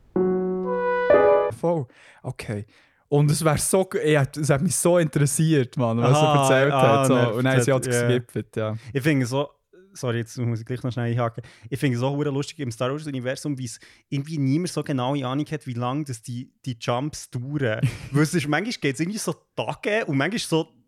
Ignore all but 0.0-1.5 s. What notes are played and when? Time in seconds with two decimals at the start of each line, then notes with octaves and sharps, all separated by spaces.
0.16 F#3
0.66 B4
1.10 G#4 D5